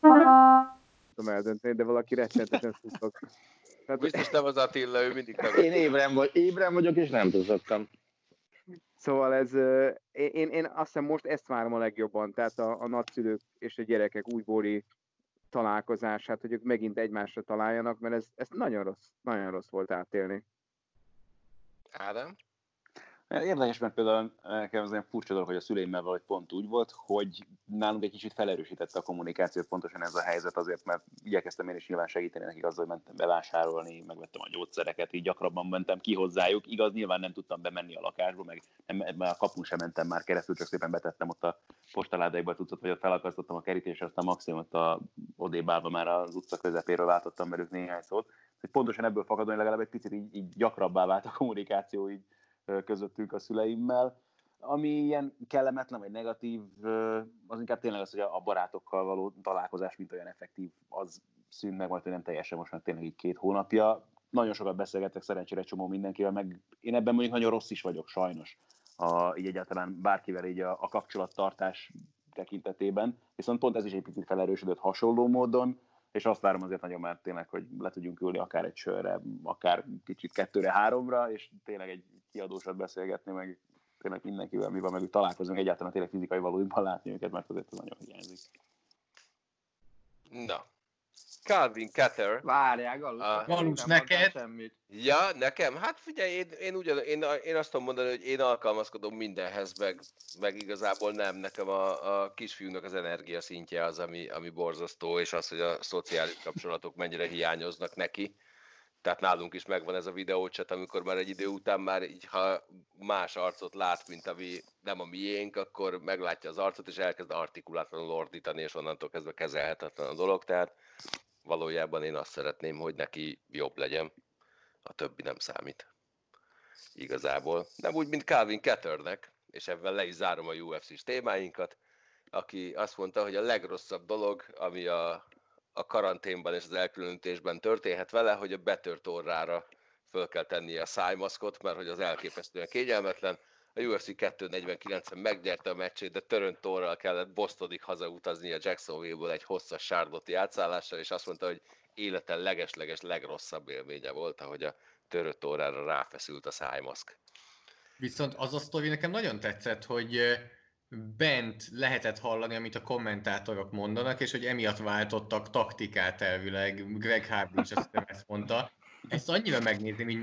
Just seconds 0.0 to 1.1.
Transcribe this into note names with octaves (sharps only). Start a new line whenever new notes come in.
D#4
C4
D4
E4
C4